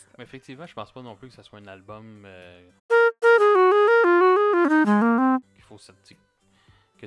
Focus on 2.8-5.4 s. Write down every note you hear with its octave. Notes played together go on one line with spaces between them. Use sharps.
A#4
A#4
G#4
F#4
G#4
A#4
F4
F#4
G#4
F4
C#4
D#4
G#3
A#3
C4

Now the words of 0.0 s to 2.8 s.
ça. Mais effectivement, je pense pas non plus que ce soit un album euh,